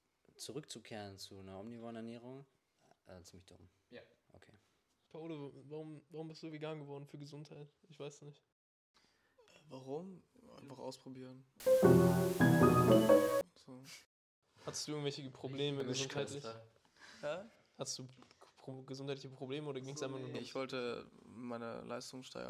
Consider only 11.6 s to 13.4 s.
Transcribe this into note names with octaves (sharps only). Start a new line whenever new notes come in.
C5
F#2 C3 F3 F#4
C2 E3 B3 G#6
F1 B2 G#4 D#6
A3 E4 C#5 F#7
D#4 B4 C#5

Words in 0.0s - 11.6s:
zurückzukehren zu einer omnivoren Ernährung äh, ziemlich dumm. Ja. Okay. Paolo, warum, warum bist du vegan geworden für Gesundheit? Ich weiß nicht. Warum? Einfach ausprobieren.